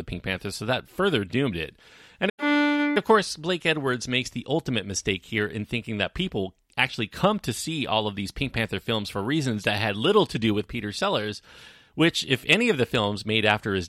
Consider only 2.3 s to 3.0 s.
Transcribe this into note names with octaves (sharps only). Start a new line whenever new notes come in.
D4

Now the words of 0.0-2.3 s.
the Pink Panther. So, that further doomed it. And